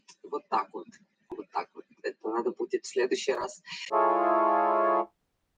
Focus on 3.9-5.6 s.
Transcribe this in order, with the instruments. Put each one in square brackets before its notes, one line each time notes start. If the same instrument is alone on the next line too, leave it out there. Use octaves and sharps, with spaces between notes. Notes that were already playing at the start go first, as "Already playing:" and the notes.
[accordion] G#3 E4 F4 G#4 A4 C#5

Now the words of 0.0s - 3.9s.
вот так вот. Так. Это надо будет в следующий раз